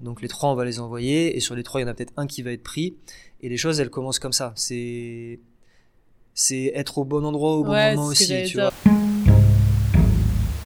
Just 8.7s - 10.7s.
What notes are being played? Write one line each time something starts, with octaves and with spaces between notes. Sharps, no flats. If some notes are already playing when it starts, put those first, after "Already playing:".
G#3
C2 G#2
D1 G#1